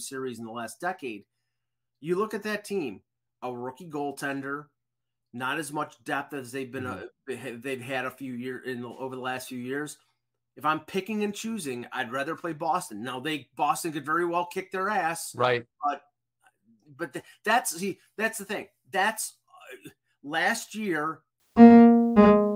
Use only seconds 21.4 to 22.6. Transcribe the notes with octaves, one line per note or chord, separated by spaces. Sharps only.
A#3
G#3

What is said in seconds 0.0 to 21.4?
series in the last decade. You look at that team, a rookie goaltender, not as much depth as they've been mm-hmm. uh, they've had a few years in the, over the last few years if I'm picking and choosing, I'd rather play Boston. Now they Boston could very well kick their ass, right? But but that's see that's the thing. That's uh, last year